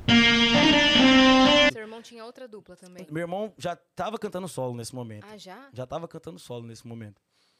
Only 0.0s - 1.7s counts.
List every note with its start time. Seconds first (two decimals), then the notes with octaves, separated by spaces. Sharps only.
0.10 A#3
0.55 D4
0.63 D#4
0.72 D4
0.95 A#3
1.00 C4
1.45 D4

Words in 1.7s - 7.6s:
Seu irmão tinha outra dupla também. Meu irmão já estava cantando solo nesse momento Ah, já? já tava cantando solo nesse momento.